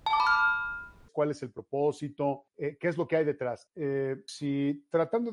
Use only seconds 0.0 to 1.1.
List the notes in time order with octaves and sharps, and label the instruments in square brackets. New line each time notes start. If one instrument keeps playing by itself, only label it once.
[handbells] A5
D6
B5
F6